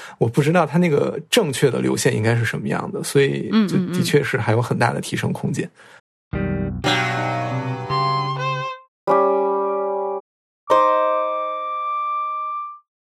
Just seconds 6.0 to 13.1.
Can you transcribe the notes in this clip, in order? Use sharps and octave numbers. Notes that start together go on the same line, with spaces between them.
B1 F2 D#3 G3
G2 B2 F#3 G4
D#4
C3
C#3 G4 C6
C5
G3 C#4 G4
D#4 C5 D6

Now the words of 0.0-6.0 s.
我不知道它那个正确的流线应该是什么样的，所以就的确是还有很大的提升空间。